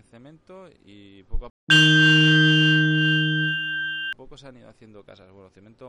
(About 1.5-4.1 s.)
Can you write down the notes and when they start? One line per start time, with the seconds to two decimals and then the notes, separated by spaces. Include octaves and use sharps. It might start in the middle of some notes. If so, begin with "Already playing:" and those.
1.70 D#3 G6 F7 G7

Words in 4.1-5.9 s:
poco se han ido haciendo casas, bueno, cemento